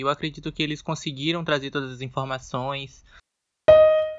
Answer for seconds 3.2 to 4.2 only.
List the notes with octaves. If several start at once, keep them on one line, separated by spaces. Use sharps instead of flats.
D#5